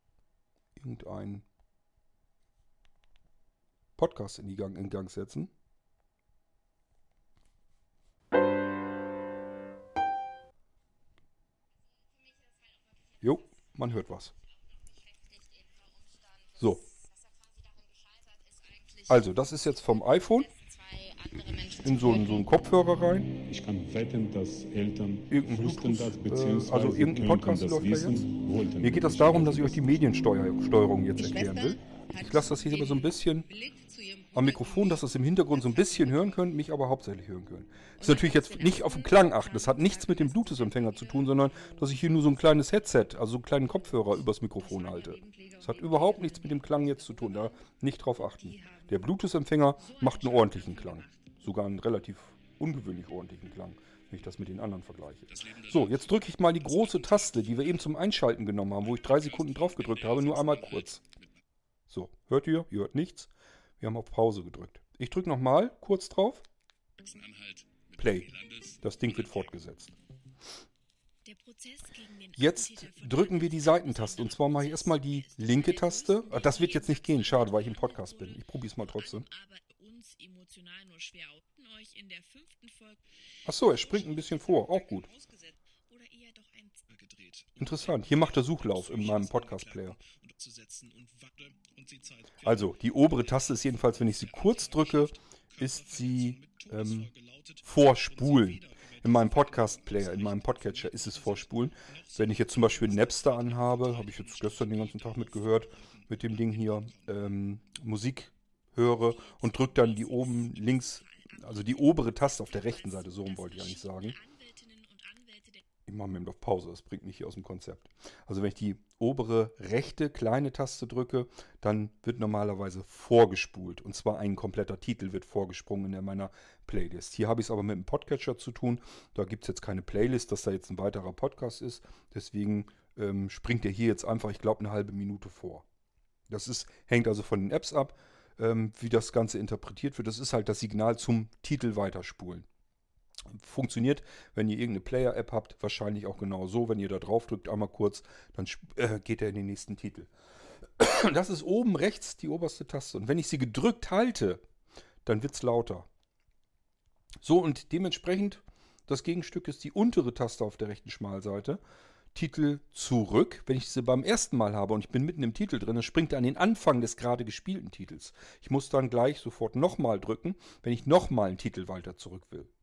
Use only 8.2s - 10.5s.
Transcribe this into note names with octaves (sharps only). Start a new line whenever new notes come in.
G2 F#4 B4 C5
G5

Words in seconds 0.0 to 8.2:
irgendein Podcast in, die Gang, in Gang setzen.